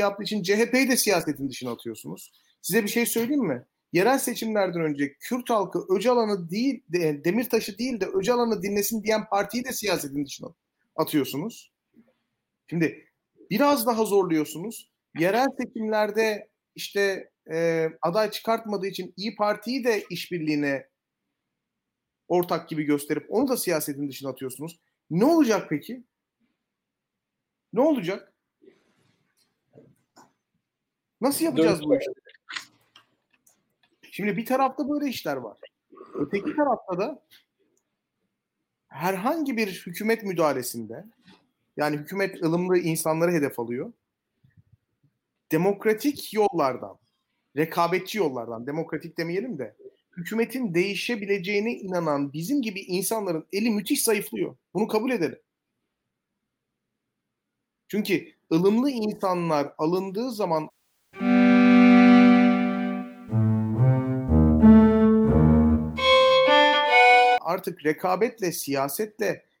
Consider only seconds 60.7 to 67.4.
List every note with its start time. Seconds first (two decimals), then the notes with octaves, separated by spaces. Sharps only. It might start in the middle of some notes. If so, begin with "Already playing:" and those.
61.18 G3 B3
63.31 A2
63.76 C3
64.28 D#2
64.61 A3
65.29 D#2
65.99 C5 C#6
66.47 D4
66.88 B4 F#5